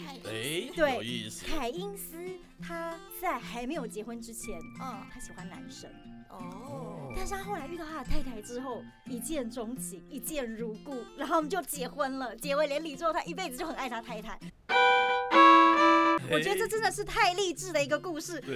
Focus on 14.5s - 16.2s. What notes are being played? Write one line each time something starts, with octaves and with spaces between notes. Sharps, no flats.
B4 G5
E4 C#5
E4 D5